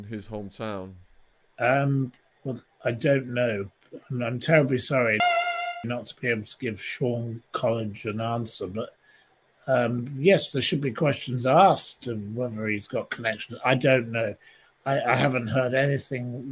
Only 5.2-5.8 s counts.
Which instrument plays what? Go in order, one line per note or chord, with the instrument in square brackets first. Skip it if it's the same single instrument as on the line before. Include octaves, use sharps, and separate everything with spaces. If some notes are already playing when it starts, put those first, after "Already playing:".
Already playing: [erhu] F5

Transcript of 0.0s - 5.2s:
his hometown? Um, well, I don't know. I'm, terribly sorry